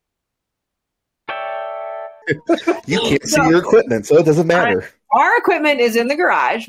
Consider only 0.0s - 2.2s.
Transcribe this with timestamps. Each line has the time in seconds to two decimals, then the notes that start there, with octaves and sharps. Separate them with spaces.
1.29 A4 C#5 D5 E5 G5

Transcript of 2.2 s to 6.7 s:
You can't see So- your equipment, so it doesn't matter. Our equipment is in the garage.